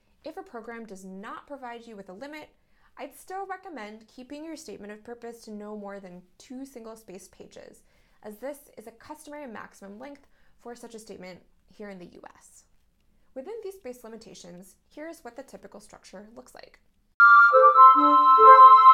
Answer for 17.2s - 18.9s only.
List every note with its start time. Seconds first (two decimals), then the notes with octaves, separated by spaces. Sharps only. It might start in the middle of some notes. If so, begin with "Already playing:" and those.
Already playing: D6 F6
17.52 A4 C5 E6
17.63 D6
17.74 C6 E6
17.95 D4 C6 E6
18.38 A4 C5